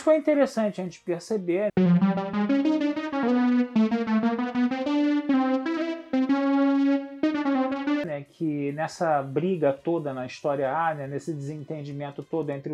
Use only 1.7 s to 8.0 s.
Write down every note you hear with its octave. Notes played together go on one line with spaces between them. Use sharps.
F#3
F3
G3
G3
G#3
C#4
D#4
D4
D#4
C#4
A#3
B3
A3
A#3
A3
A#3
B3
B3
C4
D4
C#4
C4
E4
D#4
E4
C4
C#4
D#4
D4
C#4
C4
C#4
D4